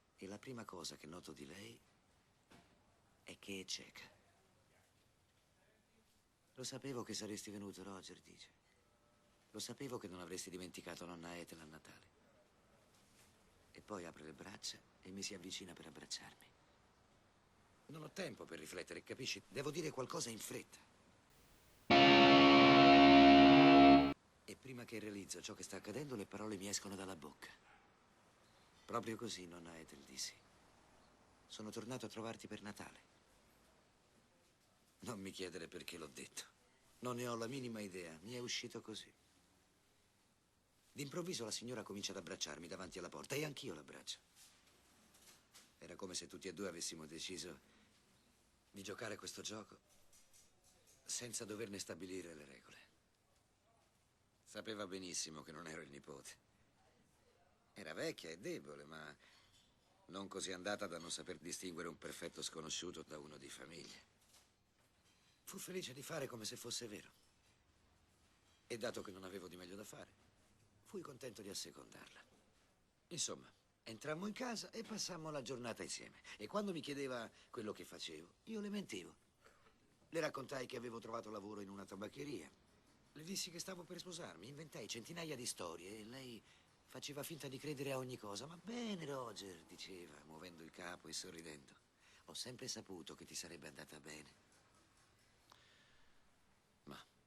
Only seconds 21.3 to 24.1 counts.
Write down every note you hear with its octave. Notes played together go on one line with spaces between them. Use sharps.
C#4 F4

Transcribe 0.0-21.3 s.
E la prima cosa che noto di lei è che è cieca. Lo sapevo che saresti venuto, Roger, dice. Lo sapevo che non avresti dimenticato nonna Ethel a Natale. E poi apre le braccia e mi si avvicina per abbracciarmi. Non ho tempo per riflettere, capisci? Devo dire qualcosa in fretta.